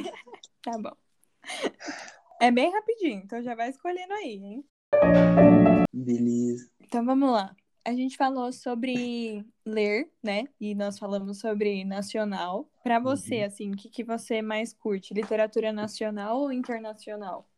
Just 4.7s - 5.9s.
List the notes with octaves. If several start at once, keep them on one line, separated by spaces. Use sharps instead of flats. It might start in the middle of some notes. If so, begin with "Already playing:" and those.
D5
A#1 C#5 D#5
A#2 F#3 A3 D4 D5 E5
E5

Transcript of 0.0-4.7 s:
Tá bom. É bem rapidinho, então já vai escolhendo aí, hein?